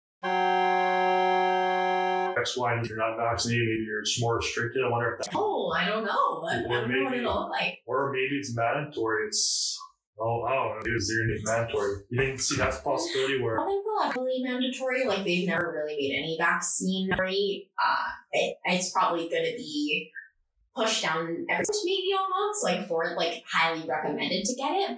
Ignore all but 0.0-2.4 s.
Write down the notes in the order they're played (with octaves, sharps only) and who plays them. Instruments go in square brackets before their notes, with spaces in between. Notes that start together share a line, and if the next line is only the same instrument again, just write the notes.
[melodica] F#3 C#5 G5 C6